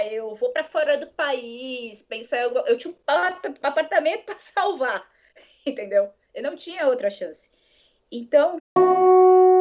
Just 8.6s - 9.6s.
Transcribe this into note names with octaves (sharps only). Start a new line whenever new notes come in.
F#4